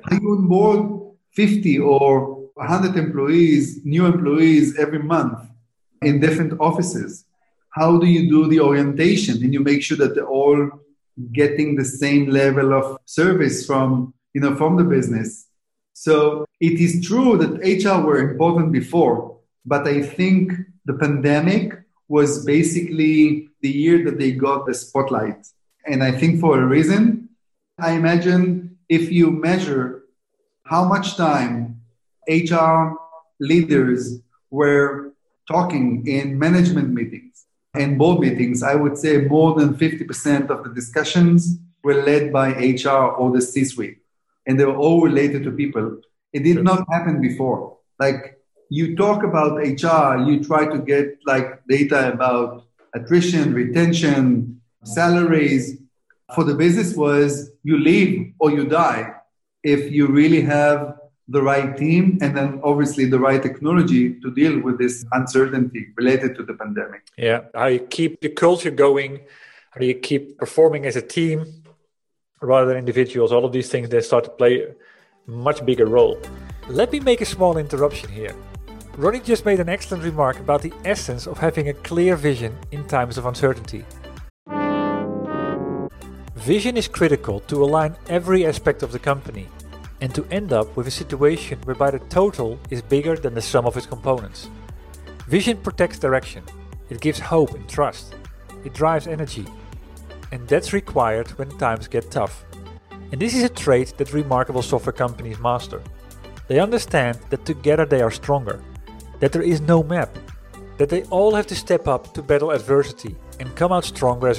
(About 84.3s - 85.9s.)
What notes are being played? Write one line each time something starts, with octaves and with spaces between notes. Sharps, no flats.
G2 E3 G#3 C4 D4
G1 F2 C#3 F#3 D#4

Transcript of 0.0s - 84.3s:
How you onboard 50 or 100 employees, new employees every month in different offices. How do you do the orientation and you make sure that they're all getting the same level of service from, you know, from the business? So it is true that HR were important before, but I think the pandemic was basically the year that they got the spotlight. And I think for a reason, I imagine if you measure how much time HR leaders were talking in management meetings and board meetings, I would say more than 50% of the discussions were led by HR or the C suite and they were all related to people. It did not happen before. Like you talk about HR, you try to get like data about attrition, retention, salaries. For the business was you leave or you die if you really have the right team and then obviously the right technology to deal with this uncertainty related to the pandemic. Yeah, how you keep the culture going, how you keep performing as a team, rather than individuals. All of these things they start to play a much bigger role. Let me make a small interruption here. Ronnie just made an excellent remark about the essence of having a clear vision in times of uncertainty.